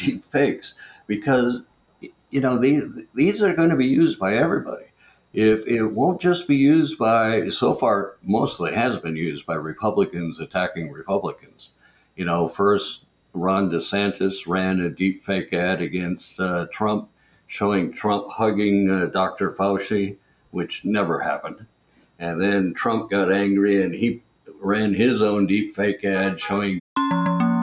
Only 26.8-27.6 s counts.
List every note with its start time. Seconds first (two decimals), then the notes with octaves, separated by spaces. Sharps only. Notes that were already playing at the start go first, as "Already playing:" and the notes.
26.96 C#4 C6
27.11 F3
27.26 F3
27.40 A#3